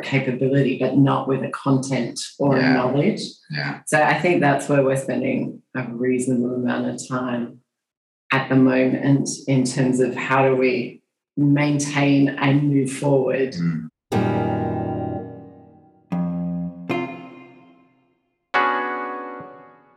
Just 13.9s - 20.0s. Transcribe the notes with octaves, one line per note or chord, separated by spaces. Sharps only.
F#2 A#2 D#3 G3 B3
F2
C3 F4
B3 C#4 D4 F#4 G#4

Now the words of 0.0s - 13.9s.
capability, but not with a content or yeah. a knowledge. Yeah. So I think that's where we're spending a reasonable amount of time. at the moment in terms of how do we maintain and move forward, Mm.